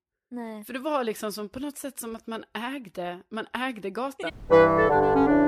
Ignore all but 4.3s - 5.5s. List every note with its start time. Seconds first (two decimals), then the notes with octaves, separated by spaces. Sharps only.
4.50 G2 E3 B4
4.76 A4
4.89 D3 D4
4.94 G2
5.01 D4
5.15 C#4
5.27 C#3 E3 D4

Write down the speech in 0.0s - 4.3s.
Nej. för det var liksom som på något sätt som att man ägde, man ägde gatan.